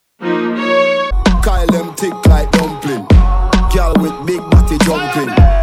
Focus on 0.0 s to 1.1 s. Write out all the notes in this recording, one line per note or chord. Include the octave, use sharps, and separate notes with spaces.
F3 A#3 D#4
C#5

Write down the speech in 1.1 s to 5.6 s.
Kyle them thick like dumpling. Girl with big body jumping.